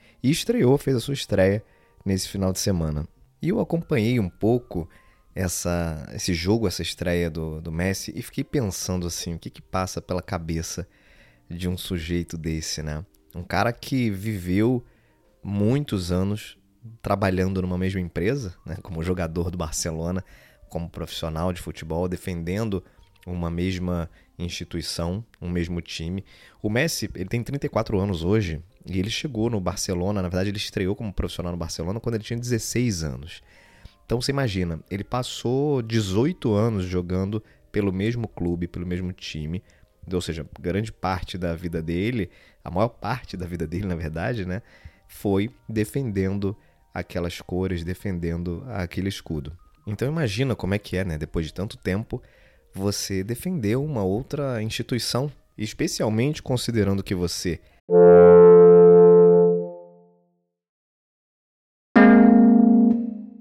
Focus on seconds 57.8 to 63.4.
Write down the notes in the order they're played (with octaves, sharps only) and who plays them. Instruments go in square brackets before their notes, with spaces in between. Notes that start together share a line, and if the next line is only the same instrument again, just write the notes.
[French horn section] F3 A4
[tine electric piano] G#3 A#3 C4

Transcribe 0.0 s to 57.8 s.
e estreou, fez a sua estreia nesse final de semana. E eu acompanhei um pouco essa, esse jogo, essa estreia do, do Messi e fiquei pensando assim, o que que passa pela cabeça de um sujeito desse, né? Um cara que viveu muitos anos trabalhando numa mesma empresa, né? como jogador do Barcelona, como profissional de futebol, defendendo uma mesma instituição, um mesmo time. O Messi, ele tem 34 anos hoje e ele chegou no Barcelona, na verdade ele estreou como profissional no Barcelona quando ele tinha 16 anos. Então você imagina, ele passou 18 anos jogando pelo mesmo clube, pelo mesmo time, ou seja, grande parte da vida dele, a maior parte da vida dele, na verdade, né, foi defendendo aquelas cores, defendendo aquele escudo. Então imagina como é que é, né, depois de tanto tempo, você defendeu uma outra instituição, especialmente considerando que você,